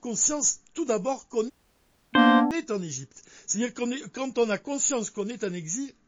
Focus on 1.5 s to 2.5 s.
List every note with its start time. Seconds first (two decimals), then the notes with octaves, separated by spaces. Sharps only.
2.15 A#3 B3 D4 C5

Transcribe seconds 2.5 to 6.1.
est en Égypte. C'est-à-dire qu'on quand on a conscience qu'on est en exil,